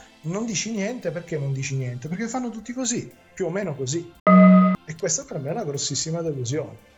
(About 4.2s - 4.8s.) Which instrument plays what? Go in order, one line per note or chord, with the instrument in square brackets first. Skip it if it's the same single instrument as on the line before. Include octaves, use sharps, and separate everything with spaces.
[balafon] F#3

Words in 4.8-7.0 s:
E questa per me è una grossissima delusione.